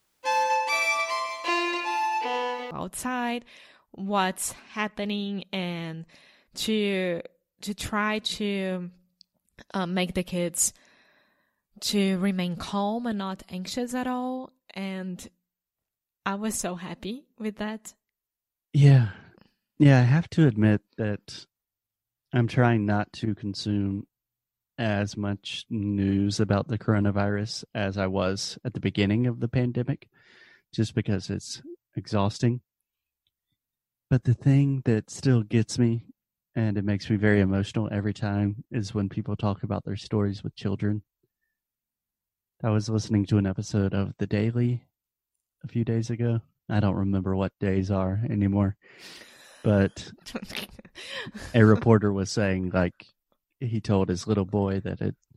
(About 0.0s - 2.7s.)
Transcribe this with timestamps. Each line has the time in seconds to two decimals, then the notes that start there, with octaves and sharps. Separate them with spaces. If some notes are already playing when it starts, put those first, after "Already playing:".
0.23 C5 A5
0.67 E5 D6
1.09 C6
1.44 F4
1.84 A5
2.20 B3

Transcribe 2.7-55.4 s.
outside, what's happening, and to to try to uh, make the kids to remain calm and not anxious at all. And I was so happy with that. Yeah. Yeah, I have to admit that I'm trying not to consume as much news about the coronavirus as I was at the beginning of the pandemic, just because it's exhausting. But the thing that still gets me, and it makes me very emotional every time, is when people talk about their stories with children. I was listening to an episode of The Daily a few days ago. I don't remember what days are anymore. But a reporter was saying like he told his little boy that it